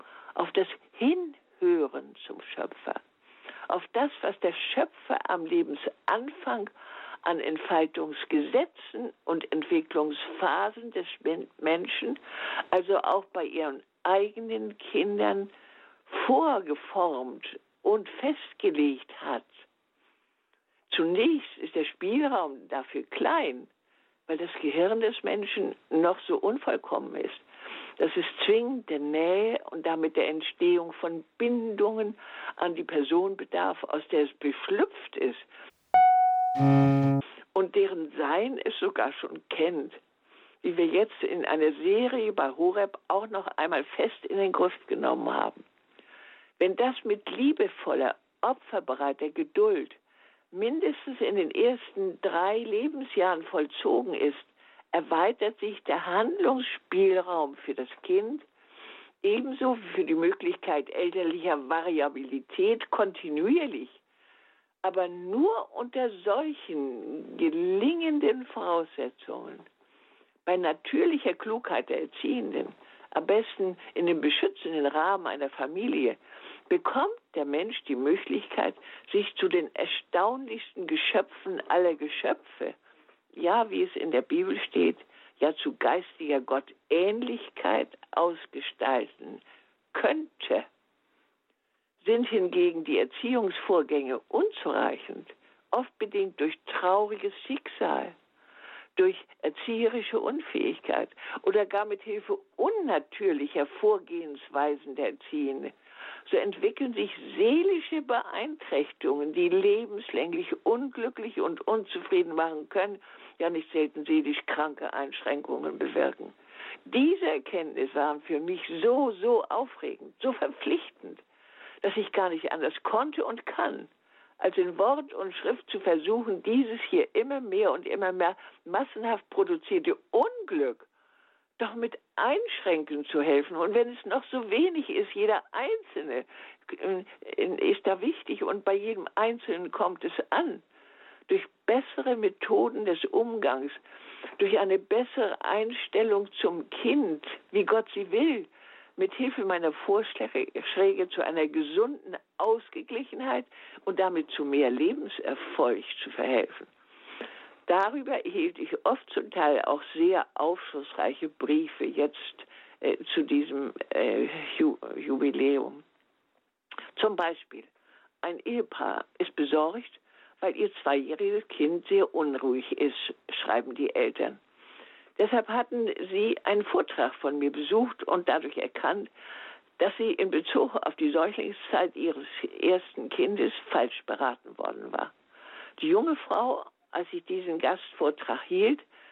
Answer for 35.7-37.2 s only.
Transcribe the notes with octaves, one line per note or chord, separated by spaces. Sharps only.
F#5
C#3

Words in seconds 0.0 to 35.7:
auf das Hinhören zum Schöpfer, auf das, was der Schöpfer am Lebensanfang an Entfaltungsgesetzen und Entwicklungsphasen des Menschen, also auch bei ihren eigenen Kindern vorgeformt und festgelegt hat. Zunächst ist der Spielraum dafür klein, weil das Gehirn des Menschen noch so unvollkommen ist, dass es zwingend der Nähe und damit der Entstehung von Bindungen an die Person bedarf, aus der es beschlüpft ist